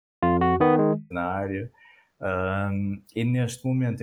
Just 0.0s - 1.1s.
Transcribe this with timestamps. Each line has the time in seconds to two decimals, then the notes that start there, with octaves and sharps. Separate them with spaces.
0.23 F2 F4
0.41 F#4
0.60 D#3 B3
0.79 G#3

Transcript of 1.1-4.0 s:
na área. Um, e neste momento,